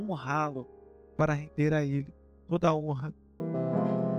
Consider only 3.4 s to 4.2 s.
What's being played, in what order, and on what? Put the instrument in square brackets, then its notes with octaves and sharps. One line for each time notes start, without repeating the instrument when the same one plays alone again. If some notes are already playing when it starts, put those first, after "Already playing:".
Already playing: [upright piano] E3 G3 A#3
[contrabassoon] C3
[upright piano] F3 G#3 B3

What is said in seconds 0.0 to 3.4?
honrá-lo, para render a Ele toda a honra